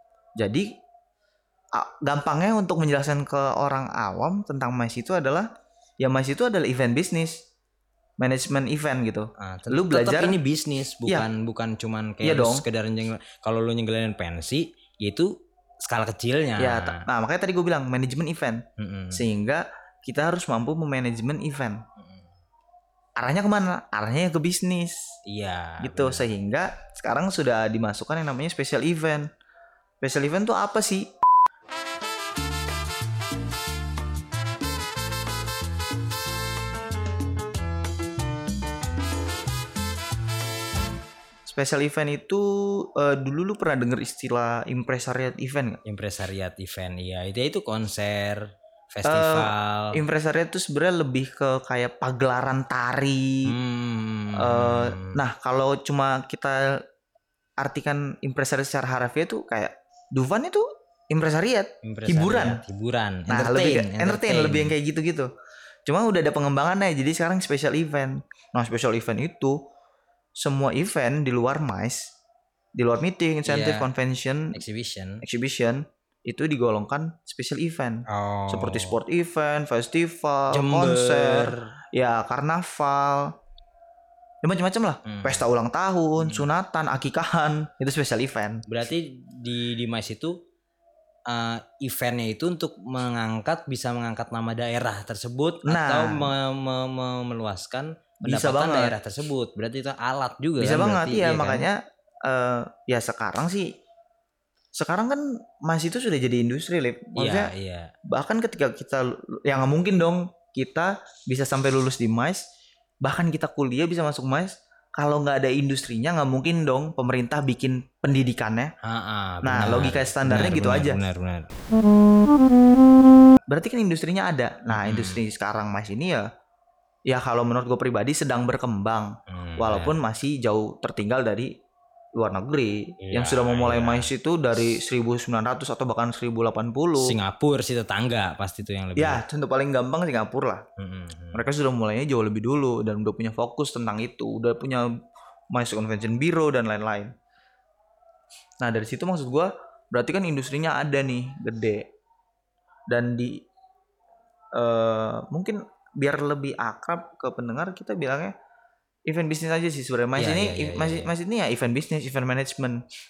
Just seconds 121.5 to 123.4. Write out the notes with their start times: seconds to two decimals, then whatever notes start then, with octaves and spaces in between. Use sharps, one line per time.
121.71 A3
121.83 G#3
122.26 D4
122.38 C4
122.49 B3
122.76 C4
123.02 C4